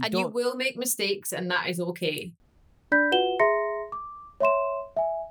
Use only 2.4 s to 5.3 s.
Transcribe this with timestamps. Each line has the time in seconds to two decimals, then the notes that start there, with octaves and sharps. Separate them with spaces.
2.92 D4 D5 B5 G6 B6
3.11 F4 F#4 B4 F#5 E7 G7
3.40 G#4 E5 A#5 C6 A#6 C#7
3.92 D6
4.40 C#5 E5 C6 E7
4.97 E5 G#5